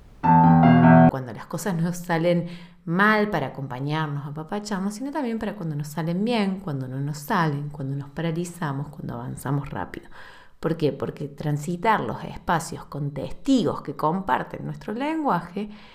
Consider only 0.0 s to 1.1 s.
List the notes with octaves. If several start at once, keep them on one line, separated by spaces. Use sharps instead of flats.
E2 A5
E2 G5
B2 F5
E2 E5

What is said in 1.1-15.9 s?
cuando las cosas nos salen mal para acompañarnos, apapacharnos, sino también para cuando nos salen bien, cuando no nos salen, cuando nos paralizamos, cuando avanzamos rápido. ¿Por qué? Porque transitar los espacios con testigos que comparten nuestro lenguaje